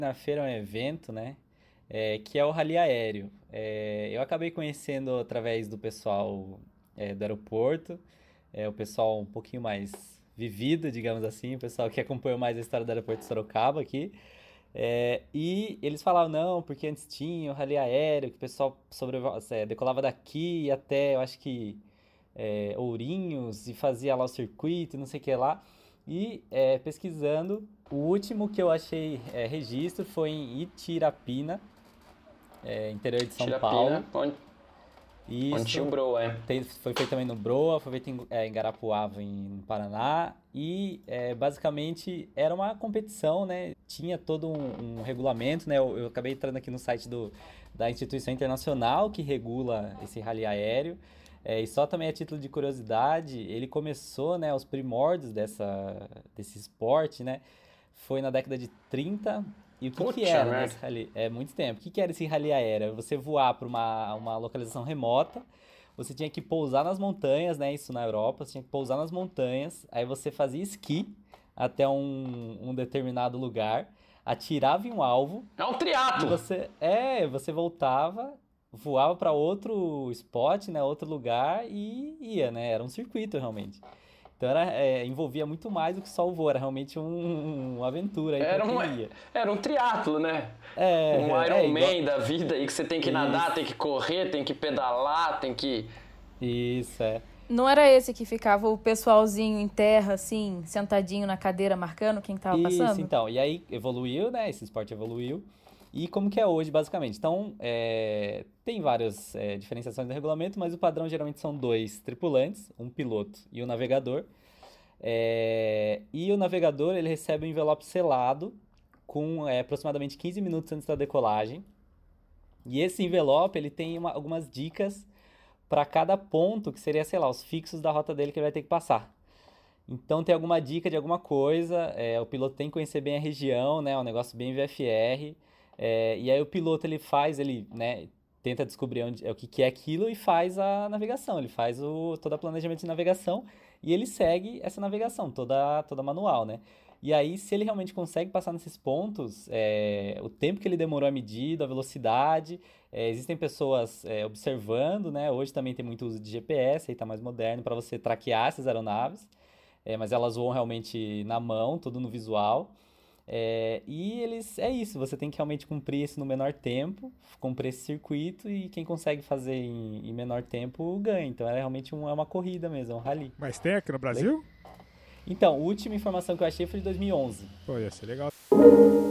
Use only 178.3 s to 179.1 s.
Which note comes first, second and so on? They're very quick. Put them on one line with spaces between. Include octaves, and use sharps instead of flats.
G#4 G#3 C#4 D4 A#4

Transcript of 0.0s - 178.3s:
na feira é um evento, né? é, que é o rally aéreo. É, eu acabei conhecendo através do pessoal é, do aeroporto, é, o pessoal um pouquinho mais vivido, digamos assim, o pessoal que acompanhou mais a história do aeroporto de Sorocaba aqui. É, e eles falavam, não, porque antes tinha o rally aéreo, que o pessoal sobre, é, decolava daqui até, eu acho que, Ourinhos, e fazia lá o circuito, não sei o que lá. E pesquisando, o último que eu achei é, registro foi em Itirapina, é, interior de São Tirapina, Paulo. Onde, Isso. onde tinha o Bro, é. Tem- foi feito também no Broa, foi feito em, é, em Garapuava, em, no Paraná. E é, basicamente era uma competição, né? Tinha todo um, um regulamento, né? Eu, eu acabei entrando aqui no site do, da instituição internacional que regula esse rally aéreo. É, e só também a título de curiosidade, ele começou, né? Os primórdios dessa, desse esporte, né? Foi na década de 30. E o que, que era né, esse rally? É muito tempo. O que, que era esse rally aéreo? Você voar para uma, uma localização remota, você tinha que pousar nas montanhas, né? Isso na Europa, você tinha que pousar nas montanhas, aí você fazia esqui até um, um determinado lugar, atirava em um alvo, É um triatlo. você, é, você voltava, voava para outro spot, né? Outro lugar e ia, né? Era um circuito realmente. Então era, é, envolvia muito mais do que só o voo, era realmente um, uma aventura aí Era um, era um triatlo, né? É, um é, Iron igual- Man da vida aí que você tem que nadar, Isso. tem que correr, tem que pedalar, tem que. Isso, é. Não era esse que ficava o pessoalzinho em terra, assim, sentadinho na cadeira, marcando quem tava Isso, passando? então. E aí evoluiu, né? Esse esporte evoluiu. E como que é hoje, basicamente? Então, é, tem várias é, diferenciações do regulamento, mas o padrão geralmente são dois tripulantes, um piloto e um navegador. É, e o navegador, ele recebe um envelope selado com é, aproximadamente 15 minutos antes da decolagem. E esse envelope, ele tem uma- algumas dicas para cada ponto, que seria, sei lá, os fixos da rota dele que ele vai ter que passar. Então tem alguma dica de alguma coisa, é, o piloto tem que conhecer bem a região, né? É um negócio bem VFR. É, e aí o piloto ele faz, ele, né, tenta descobrir onde, é, o que, que é aquilo e faz a navegação. Ele faz o, todo o planejamento de navegação e ele segue essa navegação, toda, toda manual, né? E aí, se ele realmente consegue passar nesses pontos, é, o tempo que ele demorou a medir, a velocidade, é, existem pessoas é, observando, né? Hoje também tem muito uso de GPS, aí tá mais moderno para você traquear essas aeronaves, é, mas elas voam realmente na mão, tudo no visual. É, e eles, é isso, você tem que realmente cumprir isso no menor tempo, cumprir esse circuito e quem consegue fazer em, em menor tempo ganha. Então é realmente um- é uma corrida mesmo, é um rally. Mas tem aqui no Brasil? Então, a última informação que eu achei foi de 2011. Pô, ia ser legal